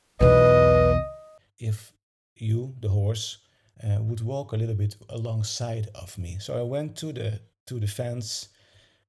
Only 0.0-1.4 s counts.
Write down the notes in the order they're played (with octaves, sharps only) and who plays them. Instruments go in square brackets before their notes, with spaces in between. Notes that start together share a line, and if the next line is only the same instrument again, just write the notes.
[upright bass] B1 E2 [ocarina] B4 [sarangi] D#5